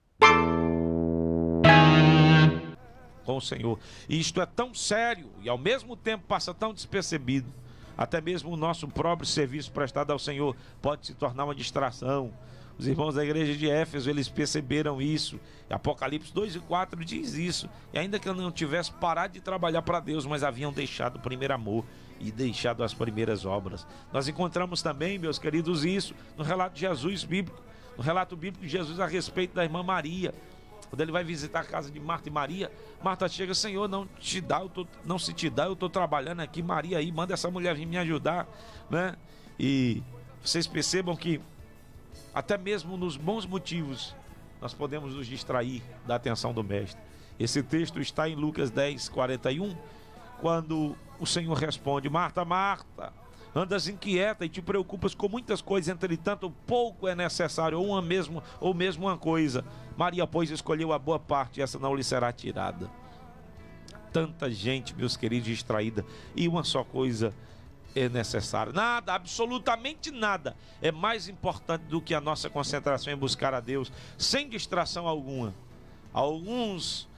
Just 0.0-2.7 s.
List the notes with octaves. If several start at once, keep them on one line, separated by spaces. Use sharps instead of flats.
E2 A4 C6 D6
D#3 E5 G#5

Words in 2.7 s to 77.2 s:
com o Senhor. E isto é tão sério e ao mesmo tempo passa tão despercebido até mesmo o nosso próprio serviço prestado ao Senhor pode se tornar uma distração. Os irmãos da igreja de Éfeso, eles perceberam isso. Apocalipse 2 e 4 diz isso. E ainda que eu não tivesse parado de trabalhar para Deus, mas haviam deixado o primeiro amor e deixado as primeiras obras. Nós encontramos também, meus queridos, isso no relato de Jesus bíblico, no relato bíblico de Jesus a respeito da irmã Maria. Quando ele vai visitar a casa de Marta e Maria, Marta chega, Senhor, não te dá, eu tô, não se te dá, eu estou trabalhando aqui, Maria aí, manda essa mulher vir me ajudar, né? E vocês percebam que até mesmo nos bons motivos nós podemos nos distrair da atenção do mestre. Esse texto está em Lucas 10, 41, quando o Senhor responde: Marta, Marta, andas inquieta e te preocupas com muitas coisas, entretanto, pouco é necessário, ou uma mesmo, ou mesmo uma coisa. Maria, pois, escolheu a boa parte, e essa não lhe será tirada. Tanta gente, meus queridos, distraída, e uma só coisa é necessária. Nada, absolutamente nada é mais importante do que a nossa concentração em buscar a Deus, sem distração alguma. Alguns,